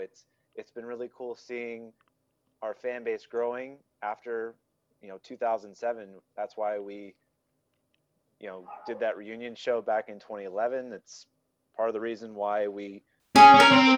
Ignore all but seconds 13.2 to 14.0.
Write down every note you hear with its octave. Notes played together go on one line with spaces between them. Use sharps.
C#4 G#4
C#4
A#4
C4